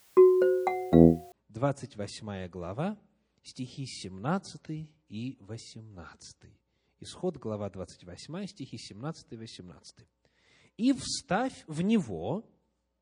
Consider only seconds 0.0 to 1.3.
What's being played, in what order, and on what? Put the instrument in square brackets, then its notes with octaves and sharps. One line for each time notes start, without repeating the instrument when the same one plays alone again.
[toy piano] F#4
C5
F#5
[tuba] E2 [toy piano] F5